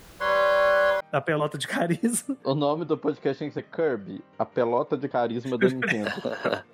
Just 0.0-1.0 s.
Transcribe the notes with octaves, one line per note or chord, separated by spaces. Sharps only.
G3 B4 C#5 C6